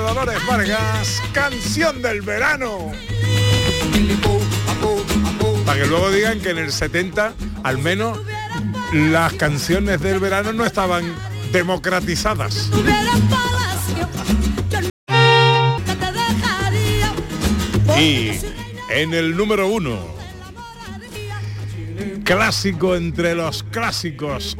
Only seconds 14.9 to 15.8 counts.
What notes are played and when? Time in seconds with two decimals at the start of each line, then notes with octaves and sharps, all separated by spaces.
15.08 C3 G4 A#4